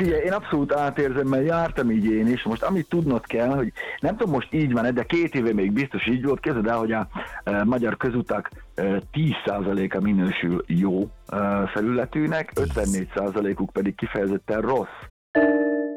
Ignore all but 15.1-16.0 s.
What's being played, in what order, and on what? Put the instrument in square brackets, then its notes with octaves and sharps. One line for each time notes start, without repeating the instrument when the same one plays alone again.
[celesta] D4 D#4 A#4 D5 E5 A6